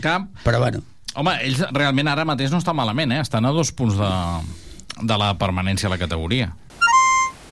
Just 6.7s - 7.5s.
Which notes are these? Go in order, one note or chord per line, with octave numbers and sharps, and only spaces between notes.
F6
A#5
C6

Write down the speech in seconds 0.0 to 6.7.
cap. Però bueno. Home, ells realment ara mateix no estan malament, eh? Estan a dos punts de, de la permanència a la categoria.